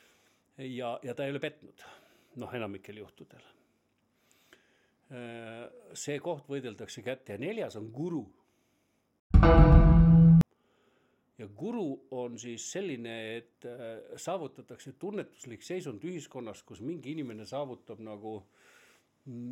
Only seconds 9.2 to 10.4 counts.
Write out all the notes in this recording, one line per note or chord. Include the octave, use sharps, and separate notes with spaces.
D#3
E3
D#3
E3